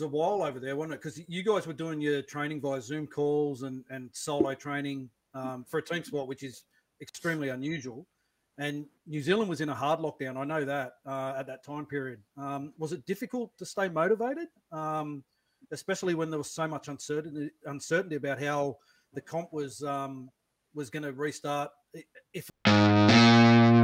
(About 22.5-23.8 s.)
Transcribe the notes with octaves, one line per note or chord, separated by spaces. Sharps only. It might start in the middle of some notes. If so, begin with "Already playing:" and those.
G#2
A#2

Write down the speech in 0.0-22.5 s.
a while over there, wasn't it? Because you guys were doing your training via Zoom calls and, and solo training um, for a team sport, which is extremely unusual. And New Zealand was in a hard lockdown. I know that uh, at that time period. Um, was it difficult to stay motivated, um, especially when there was so much uncertainty uncertainty about how the comp was um, was going to restart, if